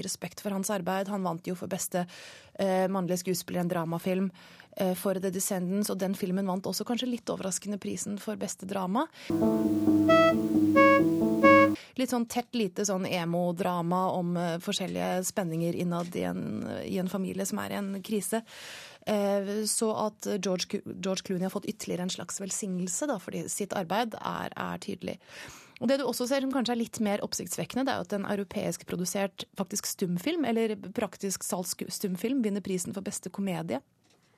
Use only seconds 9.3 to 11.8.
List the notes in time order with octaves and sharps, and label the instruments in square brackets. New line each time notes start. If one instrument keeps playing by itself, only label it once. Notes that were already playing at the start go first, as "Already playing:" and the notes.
Already playing: [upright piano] G#2 E3
A3
G#2
G#2
[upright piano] E3 [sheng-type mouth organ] E5
[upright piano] A3
G#2
[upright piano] G#2 [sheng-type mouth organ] C#5
[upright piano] E3
A3
[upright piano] G#2 [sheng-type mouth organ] C#5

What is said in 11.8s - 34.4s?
Litt sånn tett lite sånn emo-drama om forskjellige spenninger innad i en, i en familie som er i en krise. Eh, så at George, George Clooney har fått ytterligere en slags velsignelse da, fordi sitt arbeid er, er tydelig. Og Det du også ser som kanskje er litt mer oppsiktsvekkende, det er at en europeisk produsert faktisk stumfilm, eller praktisk salgsstumfilm, vinner prisen for beste komedie.